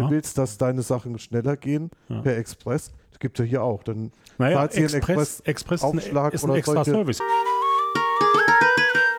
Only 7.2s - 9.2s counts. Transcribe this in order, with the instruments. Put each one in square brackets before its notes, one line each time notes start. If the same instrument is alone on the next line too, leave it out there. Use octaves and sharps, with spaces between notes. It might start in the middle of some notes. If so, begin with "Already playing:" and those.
Already playing: [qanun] G4 A#4
[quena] A#5
B5
C#6
D6
[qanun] A#4 [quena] C#6
[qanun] G#4 [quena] D6
[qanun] A4 [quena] G#6
[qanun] A#4
[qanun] B4 [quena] G6
[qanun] B4 [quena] G#6
[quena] F#6
[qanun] A#4 [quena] G6